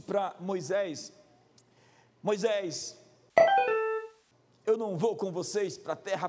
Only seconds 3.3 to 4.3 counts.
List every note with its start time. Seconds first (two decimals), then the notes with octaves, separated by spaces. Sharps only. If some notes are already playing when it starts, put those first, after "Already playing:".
3.38 E5
3.48 G5
3.58 B4
3.68 A4